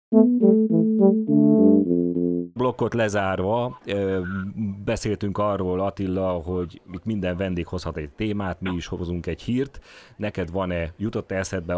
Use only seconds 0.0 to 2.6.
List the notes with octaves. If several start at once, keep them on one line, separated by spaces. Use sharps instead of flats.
A3 B3
G3 A3
E3 A3
G3
D3 A3
G2
F2
F2